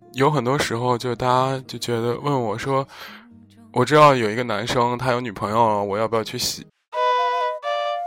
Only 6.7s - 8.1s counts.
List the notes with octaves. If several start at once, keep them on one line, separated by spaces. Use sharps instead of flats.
B4 D#5
F5
F5
D#5
D5 F5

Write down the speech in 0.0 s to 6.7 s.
有很多时候，就大家就觉得问我说。我知道有一个男生，他有女朋友了，我要不要去洗？